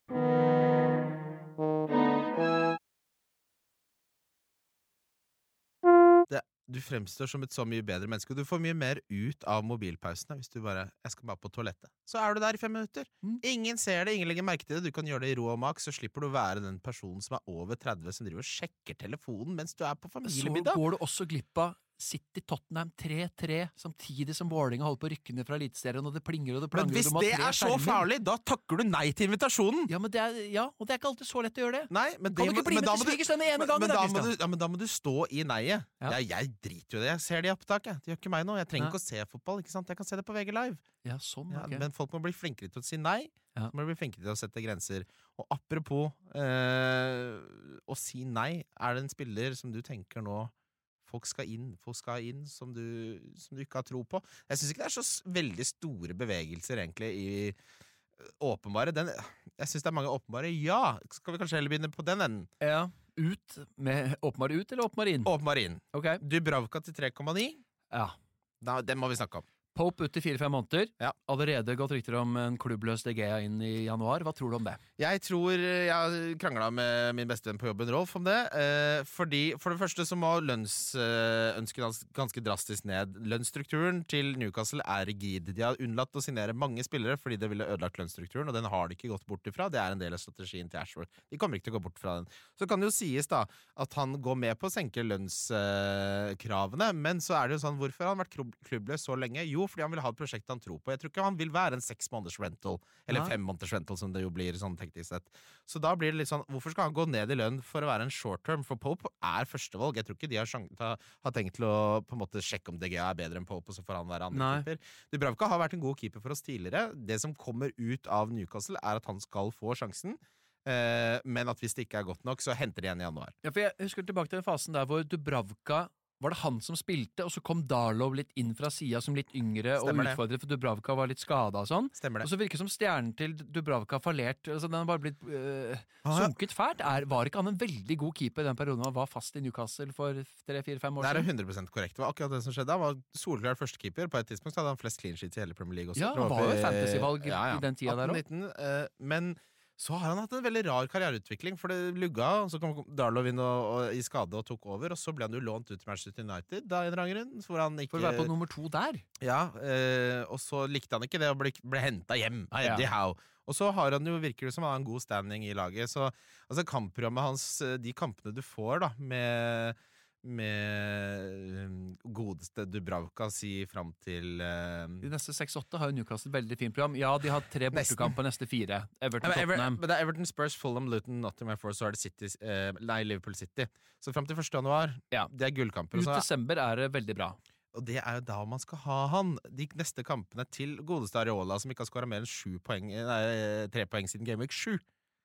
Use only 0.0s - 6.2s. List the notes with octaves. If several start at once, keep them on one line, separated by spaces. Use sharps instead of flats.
D#3 F3 B3
D#3
D3 A3 B3 D#4
E3 G#5 E6
F4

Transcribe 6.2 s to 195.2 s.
Det, du fremstår som et så mye bedre menneske. Du får mye mer ut av mobilpausene hvis du bare 'Jeg skal bare på toalettet'. Så er du der i fem minutter. Mm. Ingen ser det, ingen legger merke til det. Du kan gjøre det i ro og mak, så slipper du å være den personen som er over 30 som driver og sjekker telefonen mens du er på Så går du også glipp av City Tottenham 3-3, samtidig som Vålerenga holder på å rykke ned fra Eliteserien, og det plinger og det Men hvis det er så skjermer. farlig, da takker du nei til invitasjonen! Ja, men det er, ja, og det er ikke alltid så lett å gjøre det. Nei, men Kan det du ikke bli med til svigers denne ene men- gangen, men da, Kristian? ja, men da må du stå i neiet. Ja. Jeg, jeg driter jo i det. Jeg ser det i opptaket. Det gjør ikke meg noe. Jeg trenger ikke å se fotball. ikke sant? Jeg kan se det på VG Live. Ja, sånn, Ja. Men folk må bli flinkere til å si nei. Ja. Så må bli flinkere til å sette grenser. Og apropos eh, å si nei, er det en spiller som du tenker nå Folk skal inn, folk skal inn som du, som du ikke har tro på. Jeg syns ikke det er så veldig store bevegelser, egentlig, i eh, åpenbare. Den, jeg syns det er mange åpenbare. Ja! Skal vi kanskje heller begynne på den enden? Ja, ut med Åpenbar ut eller åpenbar inn? Åpenbar inn. Ok. Dubravka til 3,9. Ja. Da- Den må vi snakke om. Pope ut i fire-fem måneder. Ja. Allerede gått rykter om en klubbløs DGA inn i januar. Hva tror du om det? Jeg tror Jeg har krangla med min bestevenn på jobben, Rolf, om det. Eh, fordi For det første så må lønnsønsket hans ganske drastisk ned. Lønnsstrukturen til Newcastle er rigid. De har unnlatt å signere mange spillere fordi det ville ødelagt lønnsstrukturen, og den har de ikke gått bort ifra. Det er en del av strategien til Ashworth. De kommer ikke til å gå bort fra den. Så kan det jo sies da at han går med på å senke lønnskravene, men så er det jo sånn Hvorfor har han vært klubbløs så lenge? Jo, fordi han vil ha et prosjekt han tror på. Jeg tror ikke han vil være en seks måneders rental, eller ja. fem måneders rental, som det jo blir sånn teknisk sett. Så da blir det litt sånn Hvorfor skal han gå ned i lønn for å være en short term? For Pope er førstevalg. Jeg tror ikke de har, har tenkt til å på en måte sjekke om DGA er bedre enn Pope, og så får han være andre Nei. keeper. Dubravka har vært en god keeper for oss tidligere. Det som kommer ut av Newcastle, er at han skal få sjansen. Eh, men at hvis det ikke er godt nok, så henter de igjen i januar. Ja, for Jeg husker tilbake til den fasen der hvor Dubravka var det han som spilte, og så kom Darlow litt inn fra sida som litt yngre Stemmer og utfordret, for Dubravka var litt skada og sånn. Stemmer det. Og så virker det som stjernen til Dubravka har fallert. Altså, den har bare blitt øh, ja. sunket fælt. Er, var ikke han en veldig god keeper i den perioden han var fast i Newcastle for tre-fire-fem år siden? Det er siden? 100 korrekt. Det var akkurat det som skjedde. Han var soleklart førstekeeper. På et tidspunkt så hadde han flest clean sheets i hele Premier League også. Ja, han var jo fantasyvalg i- fantasyvalg i den tida der også. 18-19, eh, men så har han hatt en veldig rar karriereutvikling, for det lugga, og så kom Darlow inn og, og, i skade og tok over, og så ble han jo lånt ut til Manchester United da, en grunn, hvor han ikke For å være på nummer to der. Ja, øh, og så likte han ikke det og ble, ble henta hjem av Eddie Ja. Howe. Og så har han jo, virker det som han har en god standing i laget. Så altså, kampprogrammet hans, eh, de kampene du får da med med um, godeste Dubravka si fram til uh, De neste seks-åtte har jo Newcastle veldig fint program. Ja, de har tre bortekamper neste fire. Everton, Ever, Tottenham. men det er Everton, Spurs, Fulham, Luton, Nottingham Force, så er det City, uh, nei, Liverpool City. Så fram til 1. januar, Ja. det er gullkamper. Ut desember er det veldig bra. og det er jo da man skal ha han. De neste kampene til godeste Areola, som ikke har skåra mer enn poeng, nei, tre poeng siden Gameweek 7.